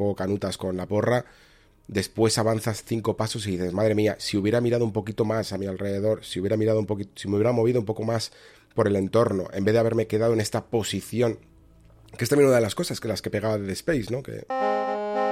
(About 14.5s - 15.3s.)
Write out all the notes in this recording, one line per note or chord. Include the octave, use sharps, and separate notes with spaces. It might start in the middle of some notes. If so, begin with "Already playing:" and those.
Already playing: C4
G#3
G#3
C4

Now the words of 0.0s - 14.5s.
poco canutas con la porra, después avanzas cinco pasos y dices, madre mía, si hubiera mirado un poquito más a mi alrededor, si hubiera mirado un poquito, si me hubiera movido un poco más por el entorno, en vez de haberme quedado en esta posición que es también una de las cosas que las que pegaba de Space, ¿no? Que